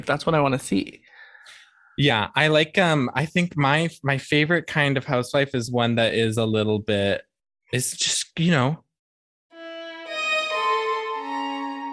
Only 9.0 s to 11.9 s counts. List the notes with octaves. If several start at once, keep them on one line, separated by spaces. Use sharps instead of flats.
E4
D#5 D#6
A4 C6
C#4 A#5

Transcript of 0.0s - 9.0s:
Like that's what I want to see. Yeah, I like um I think my my favorite kind of housewife is one that is a little bit is just, you know,